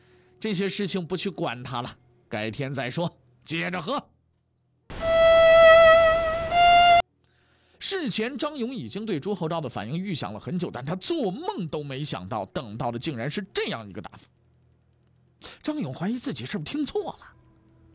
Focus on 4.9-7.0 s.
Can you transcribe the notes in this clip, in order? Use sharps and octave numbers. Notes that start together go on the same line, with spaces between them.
E5
F5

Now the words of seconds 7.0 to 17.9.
事前张勇已经对朱厚照的反应预想了很久，但他做梦都没想到，等到的竟然是这样一个答复。张勇怀疑自己是不是听错了。